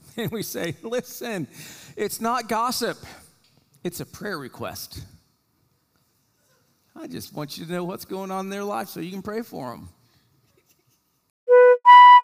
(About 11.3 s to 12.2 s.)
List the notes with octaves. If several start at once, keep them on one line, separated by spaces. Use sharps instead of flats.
B4
B5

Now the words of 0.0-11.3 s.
And we say, listen, it's not gossip, it's a prayer request. I just want you to know what's going on in their life so you can pray for them.